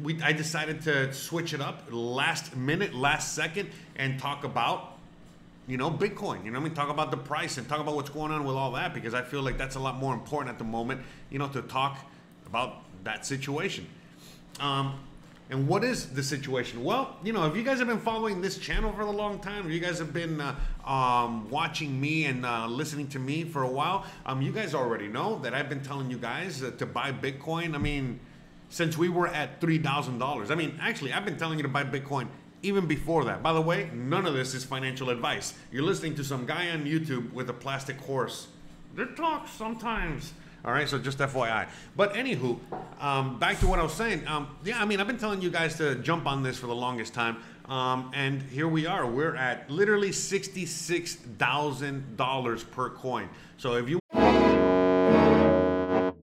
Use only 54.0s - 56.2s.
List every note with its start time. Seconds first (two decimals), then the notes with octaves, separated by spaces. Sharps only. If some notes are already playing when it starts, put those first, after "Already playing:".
54.14 C#2 F#2 B2 A3 E4 G#4
54.22 G#2
54.31 F#2
55.07 E2 D#3 A3 C#4
55.91 A2